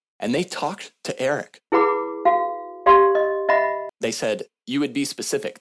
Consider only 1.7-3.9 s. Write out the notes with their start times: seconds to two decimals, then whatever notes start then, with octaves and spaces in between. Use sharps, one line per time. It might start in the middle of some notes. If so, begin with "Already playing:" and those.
1.72 E4 G#4 B4 F#5 B5 D6
2.25 F#4 F5
2.86 G4 D5 F5 C6
3.15 D#5
3.49 D#5 E5 F#5 B5